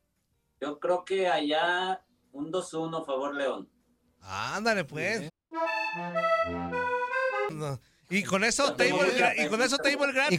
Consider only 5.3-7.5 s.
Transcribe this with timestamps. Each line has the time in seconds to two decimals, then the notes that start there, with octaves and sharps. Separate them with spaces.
5.53 E4
5.66 A5
5.95 F3
6.15 E5
6.44 F2
6.72 B4
7.10 C5
7.32 G#4